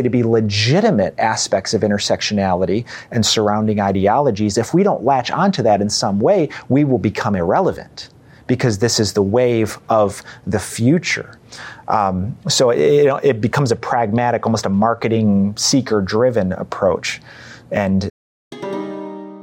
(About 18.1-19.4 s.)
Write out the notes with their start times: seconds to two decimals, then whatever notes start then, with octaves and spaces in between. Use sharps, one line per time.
18.52 G#4
18.62 G3
18.73 D#4